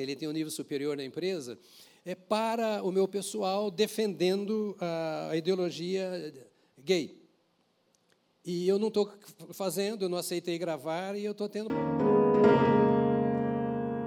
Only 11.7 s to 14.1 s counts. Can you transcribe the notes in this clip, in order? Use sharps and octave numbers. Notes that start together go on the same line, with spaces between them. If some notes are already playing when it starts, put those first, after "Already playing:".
Already playing: F2 D#3 A#3 C#4
G#3 B3
G#3
F2 C#3 A#3
G#3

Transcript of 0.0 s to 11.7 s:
ele tem um nível superior na empresa, é para o meu pessoal defendendo a, ideologia gay. E eu não estou fazendo, eu não aceitei gravar e eu estou tendo